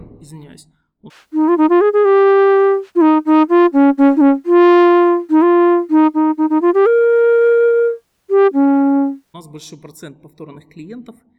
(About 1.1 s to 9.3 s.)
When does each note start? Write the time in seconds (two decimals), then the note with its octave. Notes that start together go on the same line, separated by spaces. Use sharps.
1.34 D#4
1.48 F4
1.58 D#4
1.70 F4
1.81 G#4
1.93 G#4
2.05 G4
2.96 F4
3.01 D#4
3.26 D#4
3.49 F4
3.73 C#4
3.98 C#4
4.17 D#4
4.21 C#4
4.46 F4
5.30 D#4
5.42 F4
5.90 D#4
6.14 D#4
6.38 D#4
6.50 D#4
6.62 F4
6.74 G4
6.86 A#4
8.30 G4
8.54 C#4